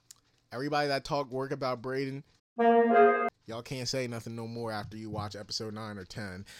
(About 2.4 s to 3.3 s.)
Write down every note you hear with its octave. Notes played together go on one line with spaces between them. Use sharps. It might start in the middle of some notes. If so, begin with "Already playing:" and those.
A#3
F4 G#4 C5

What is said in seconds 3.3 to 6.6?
y'all can't say nothing no more after you watch episode 9 or 10.